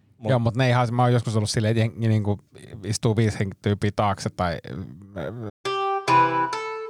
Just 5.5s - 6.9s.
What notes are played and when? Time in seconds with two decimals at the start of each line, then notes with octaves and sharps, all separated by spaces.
5.65 G4
6.08 C3 E3 B4
6.53 A4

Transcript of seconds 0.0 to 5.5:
Mut, Joo, mutta ne ihan, mä oon joskus ollut silleen, että jengi niin kuin istuu viisi tyyppiä taakse tai